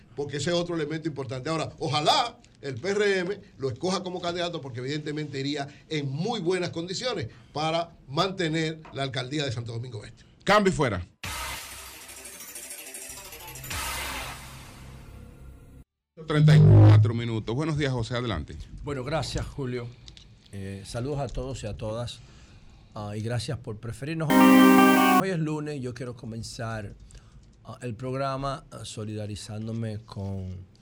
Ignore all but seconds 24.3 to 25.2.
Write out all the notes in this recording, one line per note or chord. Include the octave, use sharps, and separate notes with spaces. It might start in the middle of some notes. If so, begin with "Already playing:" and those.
Already playing: G3 C4 D#4
G4
G4
G4
F#4